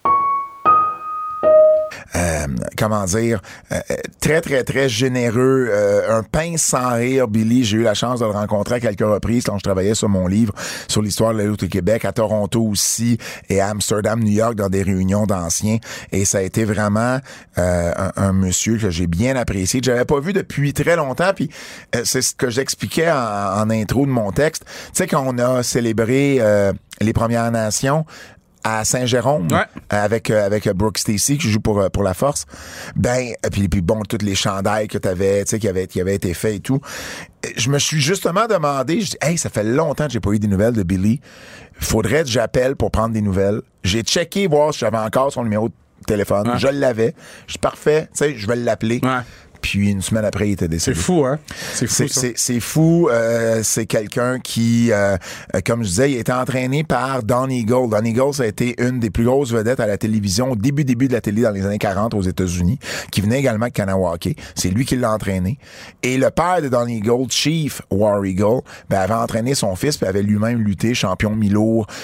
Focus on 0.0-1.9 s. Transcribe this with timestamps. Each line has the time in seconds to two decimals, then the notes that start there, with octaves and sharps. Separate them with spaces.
0.05 C#6
0.66 D#6
1.43 D#5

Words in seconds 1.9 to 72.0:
euh, comment dire, euh, très, très, très généreux, un pince sans rire, Billy. J'ai eu la chance de le rencontrer à quelques reprises quand je travaillais sur mon livre sur l'histoire de la lutte au Québec, à Toronto aussi, et à Amsterdam, New York, dans des réunions d'anciens. Et ça a été vraiment un, monsieur que j'ai bien apprécié, que j'avais pas vu depuis très longtemps. Puis c'est ce que j'expliquais en, en, intro de mon texte. Tu sais, quand on a célébré les Premières Nations, à Saint-Jérôme avec euh, avec Brooke Stacy qui joue pour euh, pour la Force. Ben puis puis bon toutes les chandails que tu avais, tu sais qui avaient qui avaient été faits et tout. Je me suis justement demandé, je dis hey, ça fait longtemps que j'ai pas eu des nouvelles de Billy. Faudrait que j'appelle pour prendre des nouvelles. J'ai checké voir si j'avais encore son numéro de téléphone. Je l'avais. Je suis parfait, tu sais, je vais l'appeler. Puis une semaine après, il était décédé. C'est fou, hein? C'est fou. C'est fou. Euh, c'est quelqu'un qui, euh, euh, comme je disais, il a été entraîné par Don Eagle. Don Eagle, ça a été une des plus grosses vedettes à la télévision au début, début de la télé dans les années 40 aux États-Unis, qui venait également de Kanawake. C'est lui qui l'a entraîné. Et le père de Don Eagle, Chief War Eagle, ben, avait entraîné son fils puis avait lui-même lutté champion mi-lourd